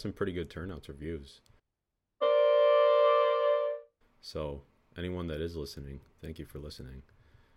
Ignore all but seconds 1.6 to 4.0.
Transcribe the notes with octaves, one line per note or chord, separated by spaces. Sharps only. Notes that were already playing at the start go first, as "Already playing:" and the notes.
A#4 C5 D5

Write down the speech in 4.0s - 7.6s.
So anyone that is listening, thank you for listening.